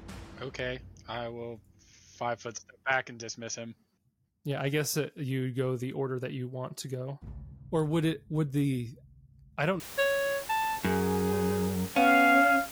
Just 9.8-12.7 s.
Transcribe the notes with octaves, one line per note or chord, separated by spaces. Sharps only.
C#5
A5
F#2 G#4
B3 C#4 F5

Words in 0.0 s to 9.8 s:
Okay, I will five foot step back and dismiss him. Yeah, I guess uh you go the order that you want to go, or would it? Would the? I don't